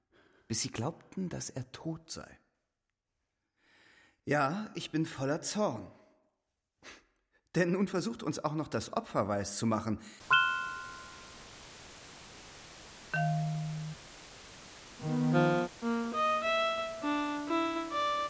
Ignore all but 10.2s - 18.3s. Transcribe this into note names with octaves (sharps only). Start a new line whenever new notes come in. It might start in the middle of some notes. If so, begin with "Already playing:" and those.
C6 F6 F#6 E7 G7
D#3 F5
D#3 B3
F3
A#3
D#5
E5
D4
E4
D5